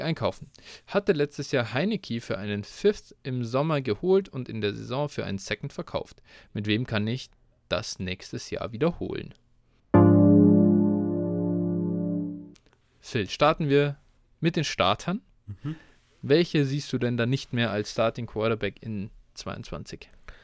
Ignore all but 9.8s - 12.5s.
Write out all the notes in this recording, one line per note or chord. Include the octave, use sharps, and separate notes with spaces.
G#2 F3 G#3 D4